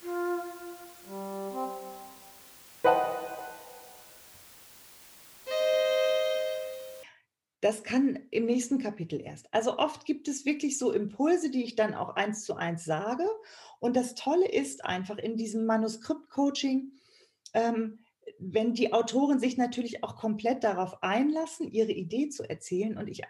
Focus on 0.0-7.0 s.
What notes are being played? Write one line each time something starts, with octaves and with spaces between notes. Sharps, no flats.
F4
G3
C4
B4 C5 D#5 F#5 G5 A5
C5 D#5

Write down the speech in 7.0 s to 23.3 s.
Das kann im nächsten Kapitel erst. Also oft gibt es wirklich so Impulse, die ich dann auch eins zu eins sage. Und das Tolle ist einfach in diesem Manuskript-Coaching, ähm, wenn die Autoren sich natürlich auch komplett darauf einlassen, ihre Idee zu erzählen und ich